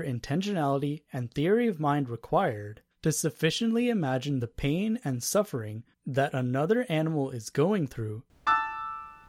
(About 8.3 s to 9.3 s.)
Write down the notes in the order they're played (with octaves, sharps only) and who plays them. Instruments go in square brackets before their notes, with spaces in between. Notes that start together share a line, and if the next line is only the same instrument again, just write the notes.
[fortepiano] A5 D6 E6 F#6